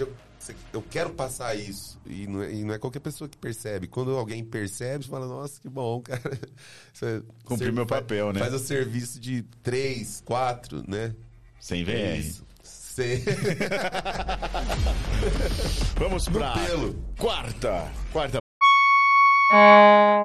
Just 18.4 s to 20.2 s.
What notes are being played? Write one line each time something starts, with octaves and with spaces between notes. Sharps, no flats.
C#6
G#3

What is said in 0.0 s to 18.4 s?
eu, eu quero passar isso. E não, é, e não, é, qualquer pessoa que percebe. Quando alguém percebe, você fala, nossa, que bom, cara. Cumprir meu papel, faz, né? Faz o serviço de três, quatro, né? Sem VR. É Sem... Vamos pra quarta. Quarta